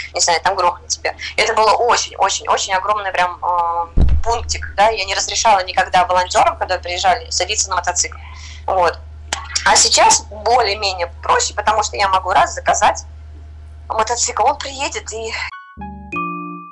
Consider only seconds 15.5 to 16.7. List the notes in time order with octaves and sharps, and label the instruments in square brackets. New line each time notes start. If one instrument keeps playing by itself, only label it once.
[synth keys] C#6 F#6
D2 G3 G#5
[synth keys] F3 D4 F4 [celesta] D6 D#7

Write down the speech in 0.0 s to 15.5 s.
не знаю, там грохнет тебя. Это было очень-очень-очень огромный прям э, пунктик, да, я не разрешала никогда волонтерам, когда приезжали, садиться на мотоцикл. Вот. А сейчас более-менее проще, потому что я могу раз заказать мотоцикл, он приедет, и